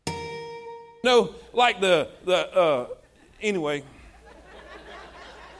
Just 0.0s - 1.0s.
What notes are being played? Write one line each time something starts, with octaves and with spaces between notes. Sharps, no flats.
A#4